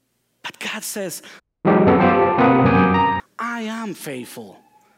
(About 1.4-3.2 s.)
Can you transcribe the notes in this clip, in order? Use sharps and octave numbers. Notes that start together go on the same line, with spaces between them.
E3 F#3 G#3 D#4 G4
F#2 B3 A4
F4 G4 C5 A5 D6
C3 A#3 C4 B4 F#5 D#6
F#2 A#4 G#5 D6 D#6 G6
A#5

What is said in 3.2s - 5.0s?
I am faithful